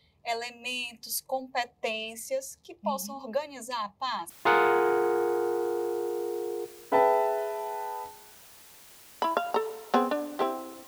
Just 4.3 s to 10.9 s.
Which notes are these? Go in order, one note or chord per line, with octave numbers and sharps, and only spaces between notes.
F4 G#4 A#4 F#5
G#4 B4 E5 G5 A5
E4 B5
F5
A4 A#5
B3 C4 G#4
D4
C4 E4 G4